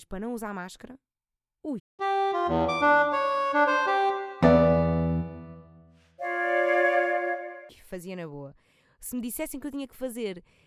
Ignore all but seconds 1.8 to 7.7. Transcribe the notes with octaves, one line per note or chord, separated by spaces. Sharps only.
G4
F4
E2
D6
D4
C#5
D4
C5
G4
E2 B3 D5 E5
F4 C#5 D5 F5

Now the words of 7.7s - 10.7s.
fazia na boa. Se me dissessem que eu tinha que fazer